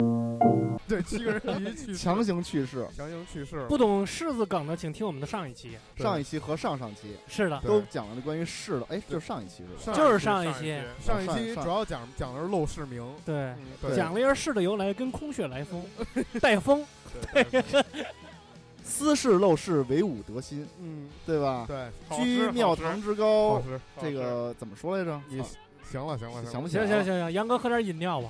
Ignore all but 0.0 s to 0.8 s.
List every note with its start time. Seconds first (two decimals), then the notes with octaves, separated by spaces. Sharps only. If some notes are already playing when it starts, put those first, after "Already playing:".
Already playing: A#2 A#3
0.41 C2 A#2 A#3 F5